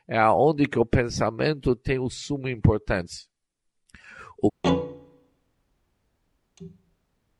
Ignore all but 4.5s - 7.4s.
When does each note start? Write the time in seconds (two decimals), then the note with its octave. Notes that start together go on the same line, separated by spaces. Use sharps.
4.65 F2 D3 C#4 B4